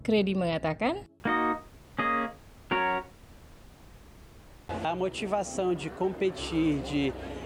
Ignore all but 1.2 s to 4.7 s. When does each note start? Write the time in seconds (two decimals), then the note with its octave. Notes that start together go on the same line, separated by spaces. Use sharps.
1.25 A#3 D#4 F#4 D#5
1.99 A#3 C#4 G#4 D#5
2.71 F#3 C#4 F#4 A#4 C#5